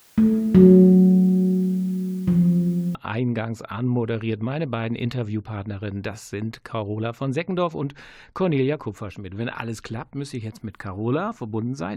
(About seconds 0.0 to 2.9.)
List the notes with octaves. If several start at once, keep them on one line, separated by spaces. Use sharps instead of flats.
A3
F#3
F3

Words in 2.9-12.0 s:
eingangs anmoderiert, meine beiden Interviewpartnerinnen, das sind Carola von Seckendorf und Cornelia Kupferschmidt. Wenn alles klappt, müsste ich jetzt mit Carola verbunden sein.